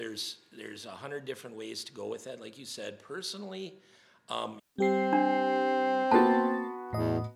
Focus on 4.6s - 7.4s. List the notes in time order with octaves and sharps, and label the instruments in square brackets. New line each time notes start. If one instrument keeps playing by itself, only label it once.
[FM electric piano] G3 G4 C7 [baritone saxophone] C4
[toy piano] D4
[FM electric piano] A#3 C6 A6 [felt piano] B3 F#4 [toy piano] A5
[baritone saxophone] E2 [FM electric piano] A2 D#5